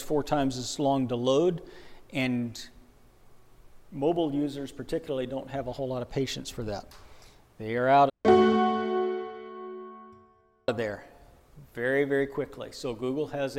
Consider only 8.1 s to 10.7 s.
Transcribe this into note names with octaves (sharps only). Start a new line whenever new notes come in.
A3 F#4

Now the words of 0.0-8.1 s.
four times as long to load, and mobile users, particularly, don't have a whole lot of patience for that. They are out